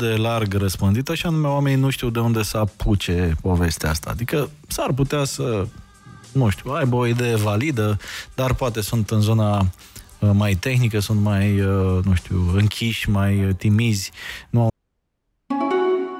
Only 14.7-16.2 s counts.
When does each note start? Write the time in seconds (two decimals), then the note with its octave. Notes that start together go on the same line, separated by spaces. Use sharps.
15.50 C#4
15.60 E4
15.70 F#4